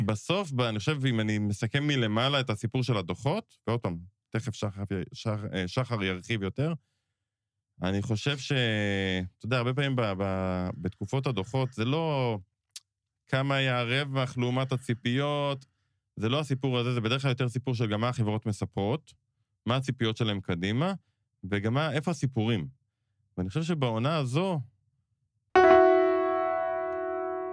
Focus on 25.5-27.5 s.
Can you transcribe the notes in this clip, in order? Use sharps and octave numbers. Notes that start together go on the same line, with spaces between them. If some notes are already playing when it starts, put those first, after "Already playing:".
F#4
E4
F#4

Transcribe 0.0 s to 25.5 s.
Okay. בסוף, אני חושב, אם אני מסכם מלמעלה את הסיפור של הדוחות, ועוד פעם, תכף שחר, שחר, אה, שחר ירחיב יותר, אני חושב ש... אתה יודע, הרבה פעמים ב, ב, בתקופות הדוחות, זה לא כמה היה הרווח לעומת הציפיות, זה לא הסיפור הזה, זה בדרך כלל יותר סיפור של גם מה החברות מספרות, מה הציפיות שלהם קדימה, וגם מה, איפה הסיפורים. ואני חושב שבעונה הזו,